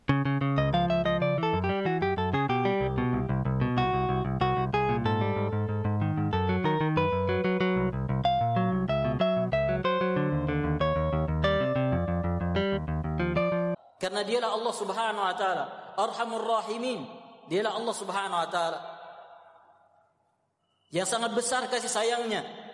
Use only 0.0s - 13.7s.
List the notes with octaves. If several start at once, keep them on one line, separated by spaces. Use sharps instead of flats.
C#3
C#3
C#3
C#2 D#5
F3 F5
C#2 E5
F3 D#5
C#3 D5
E3 A4
F#2
G4
G3
E3 F#4
F#2 G4
F#2 A4
C#3 G#4
B2 G4
G3
C2
B2
C2
C2
C2
B2
C2 F#4
C2
C2
C2
C2 F#4
C2
C2 G#4
A#2
G#2 A4
G3
G#2
G#2
G#2
G#2
D#3
G#2
F#2 A4
F#3
D#3 A#4
D#3
F#2 B4
F#2
F#3
F#3
F#3
C2
C2
C2
C2 F5
A#2
F#3
C2
C#2 E5
B2
F#3 E5
B2
C#2 E5
F#3
F#3 C5
F#3
D3
D#2
D3
D#2
D#2 C#5
D#2
D#2
D#2
G3 D5
C3
C3
F2
F2
F2
F2
G3
D#2
D#2
D#2
F3
F3 D5
F3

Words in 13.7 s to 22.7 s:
Karena dialah Allah Subhanahu wa taala, Arhamur Rahimin. Dialah Allah Subhanahu wa taala yang sangat besar kasih sayangnya